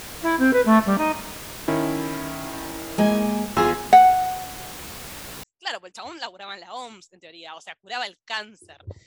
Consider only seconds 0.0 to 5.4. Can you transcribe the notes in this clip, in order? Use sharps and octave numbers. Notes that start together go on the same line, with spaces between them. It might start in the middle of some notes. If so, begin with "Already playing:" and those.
E4
C4
B4
A3
G3
D#4
D#3 C#4 E4
G#3 A#3 G#5
E2 F4 G#4 G#5 E6
F#5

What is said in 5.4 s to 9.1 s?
Claro, pues el chabón laburaba en la OMS, en teoría, o sea, curaba el cáncer.